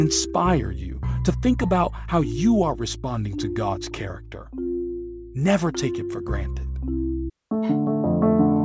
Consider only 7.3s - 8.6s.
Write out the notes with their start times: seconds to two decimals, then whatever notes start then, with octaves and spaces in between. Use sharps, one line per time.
7.51 A3
7.69 D3
7.87 A3
8.04 F2
8.22 A3
8.39 D3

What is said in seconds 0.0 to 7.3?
inspire you to think about how you are responding to God's character. Never take it for granted.